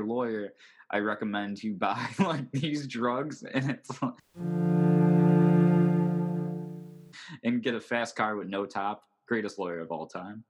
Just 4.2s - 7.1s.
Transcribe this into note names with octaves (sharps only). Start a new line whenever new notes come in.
D3 F3